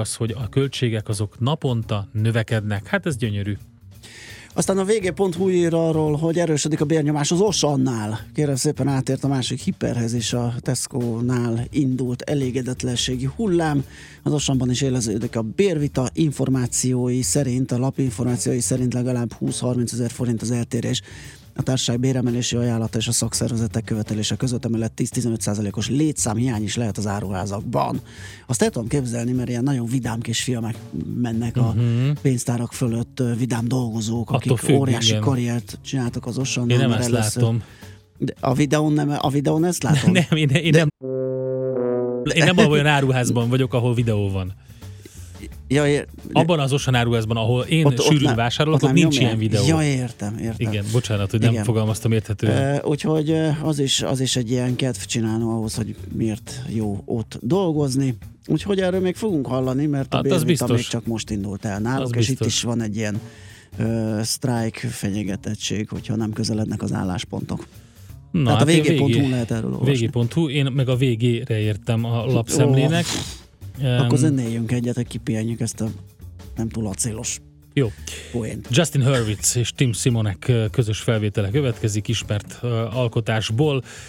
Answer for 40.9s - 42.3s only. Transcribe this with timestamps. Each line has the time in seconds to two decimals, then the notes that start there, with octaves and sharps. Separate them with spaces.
41.03 C3
41.73 B2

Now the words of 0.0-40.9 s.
az, hogy a költségek azok naponta növekednek. Hát ez gyönyörű. Aztán a vg.hu ír arról, hogy erősödik a bérnyomás az Osannál. Kérem szépen átért a másik hiperhez is a Tesco-nál indult elégedetlenségi hullám. Az Osanban is éleződik a bérvita információi szerint, a lap információi szerint legalább 20-30 ezer forint az eltérés a társaság béremelési ajánlata és a szakszervezetek követelése között emellett 10-15%-os létszámhiány is lehet az áruházakban. Azt el tudom képzelni, mert ilyen nagyon vidám kis filmek mennek a uh-huh. pénztárak fölött, vidám dolgozók, Attól akik függ, óriási igen. karriert csináltak az osan. Én nem ezt először. látom. De a videón nem, a videón ezt látom? Nem, én, én, de, nem,